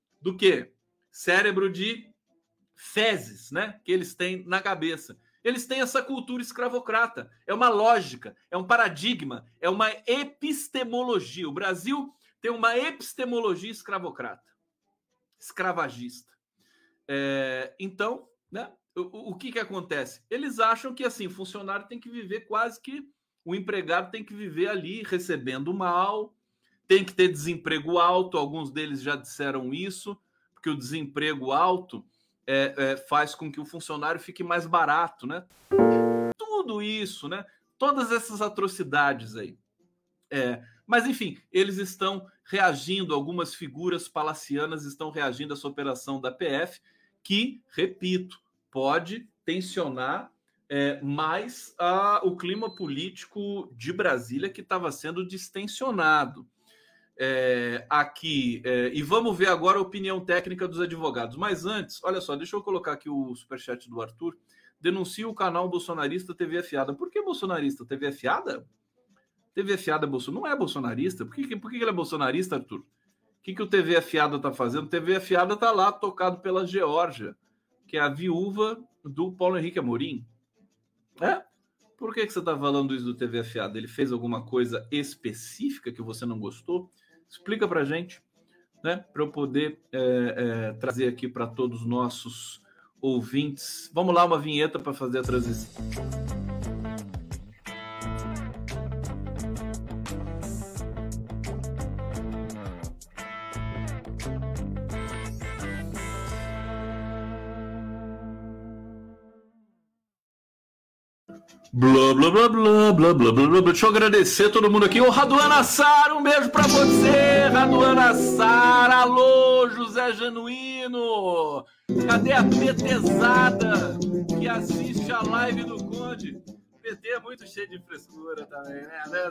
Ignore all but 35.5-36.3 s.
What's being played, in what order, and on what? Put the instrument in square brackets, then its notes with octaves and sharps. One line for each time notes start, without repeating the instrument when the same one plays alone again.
[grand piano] G4
[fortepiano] A#2 [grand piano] A4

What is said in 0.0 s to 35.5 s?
do quê? Cérebro de fezes, né? Que eles têm na cabeça. Eles têm essa cultura escravocrata. É uma lógica, é um paradigma, é uma epistemologia. O Brasil tem uma epistemologia escravocrata, escravagista. É, então, né, o, o que, que acontece? Eles acham que assim, funcionário tem que viver quase que o empregado tem que viver ali recebendo mal, tem que ter desemprego alto. Alguns deles já disseram isso, porque o desemprego alto é, é, faz com que o funcionário fique mais barato, né?